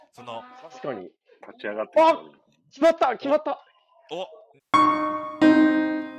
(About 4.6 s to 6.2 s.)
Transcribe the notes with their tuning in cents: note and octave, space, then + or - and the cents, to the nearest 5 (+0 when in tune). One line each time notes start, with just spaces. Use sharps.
D#4 -25 C#6 +0
C4 +0 D#4 +0